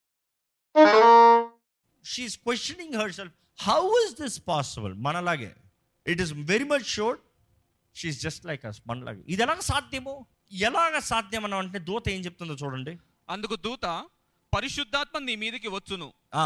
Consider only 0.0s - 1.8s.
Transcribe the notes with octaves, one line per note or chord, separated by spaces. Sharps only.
D#4
G#3
A3
A#3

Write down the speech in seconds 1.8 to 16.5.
She's questioning herself how is this possible మనలాగే. It is very much sure she's just like us మనలాగే. ఇది ఎలాగ సాధ్యమో? ఎలాగ సాధ్యం అని అంటే దూత ఏం చెప్తుందో చూడండి. అందుకు దూత పరిశుద్ధాత్మ నీ మీదికి వచ్చును.